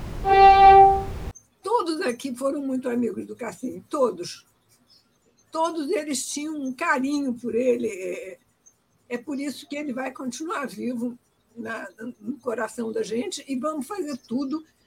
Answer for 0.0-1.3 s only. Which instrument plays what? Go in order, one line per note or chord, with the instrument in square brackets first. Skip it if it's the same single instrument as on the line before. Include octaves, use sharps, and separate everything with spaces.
[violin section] G4